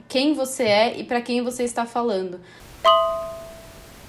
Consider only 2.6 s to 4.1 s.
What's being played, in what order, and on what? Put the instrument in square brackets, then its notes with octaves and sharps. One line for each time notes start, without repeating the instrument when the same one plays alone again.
[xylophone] E5 C6 D#6 F#7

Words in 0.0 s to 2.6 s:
Quem você é e para quem você está falando